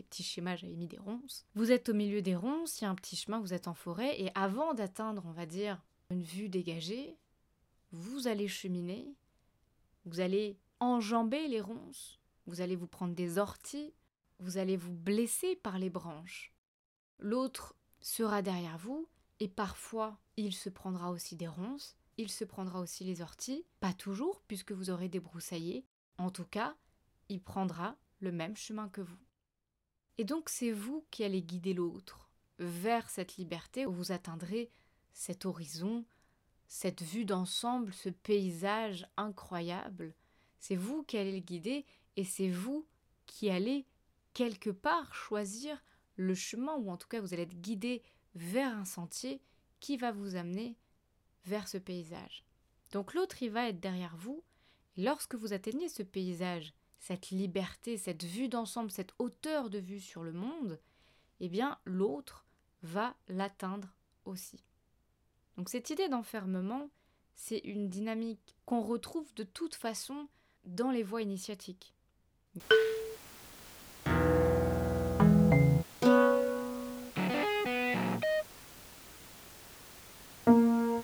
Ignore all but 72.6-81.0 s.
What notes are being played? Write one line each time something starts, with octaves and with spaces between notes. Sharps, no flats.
A4
B1 E2
E3 G#3
C#3 C7
B3 C#4
D3 F#3
B3 D4
G#4
B3
A#2 F#3
D#5
A#3